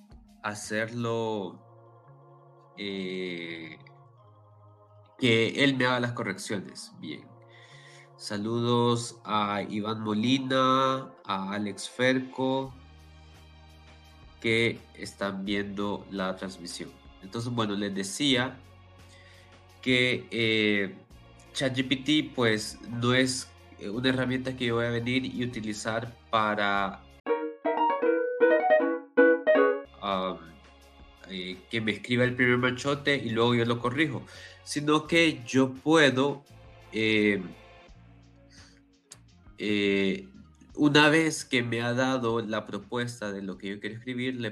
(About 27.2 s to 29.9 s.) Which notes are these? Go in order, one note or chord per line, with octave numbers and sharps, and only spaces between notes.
D#4 A#4 C#5
D#4 A#4 E5
A#5
C#5
E4 A#4 B4
E4 A#4 B4
D#5
F#5
D#5
C#4 E4 B4
C#4 E4 B4
D#5
C#4 G#4 B4 C#5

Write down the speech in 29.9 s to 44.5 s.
um, eh, que me escriba el primer manchote y luego yo lo corrijo, sino que yo puedo, una vez que me ha dado la propuesta de lo que yo quiero escribir, le